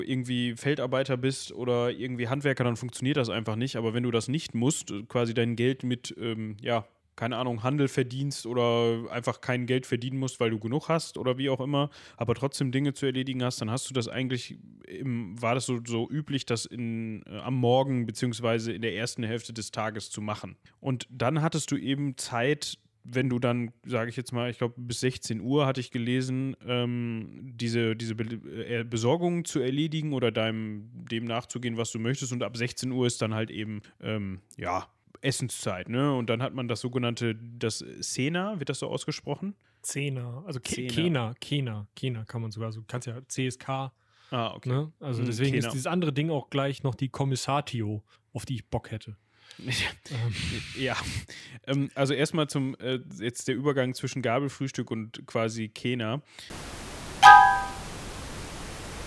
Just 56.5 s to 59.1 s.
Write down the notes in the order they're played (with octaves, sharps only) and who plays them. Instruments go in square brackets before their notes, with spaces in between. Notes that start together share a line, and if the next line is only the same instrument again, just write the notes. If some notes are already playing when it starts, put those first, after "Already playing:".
[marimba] G5 G#5 B5 D#6 G6 G#6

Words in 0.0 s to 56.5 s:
irgendwie Feldarbeiter bist oder irgendwie Handwerker, dann funktioniert das einfach nicht. Aber wenn du das nicht musst, quasi dein Geld mit, ähm, ja, keine Ahnung, Handel verdienst oder einfach kein Geld verdienen musst, weil du genug hast oder wie auch immer, aber trotzdem Dinge zu erledigen hast, dann hast du das eigentlich, im, war das so, so üblich, das in, äh, am Morgen beziehungsweise in der ersten Hälfte des Tages zu machen. Und dann hattest du eben Zeit, wenn du dann, sage ich jetzt mal, ich glaube bis 16 Uhr hatte ich gelesen, ähm, diese, diese Be äh, Besorgungen zu erledigen oder deinem, dem nachzugehen, was du möchtest. Und ab 16 Uhr ist dann halt eben, ähm, ja, Essenszeit, ne? Und dann hat man das sogenannte, das Sena, wird das so ausgesprochen? Zehner, also Ke Kena, Kena, Kena kann man sogar, also du kannst ja CSK. Ah, okay. Ne? Also Hm, deswegen Kena. ist dieses andere Ding auch gleich noch die Kommissatio, auf die ich Bock hätte. ja, ähm, also erstmal zum äh, jetzt der Übergang zwischen Gabelfrühstück und quasi Kena.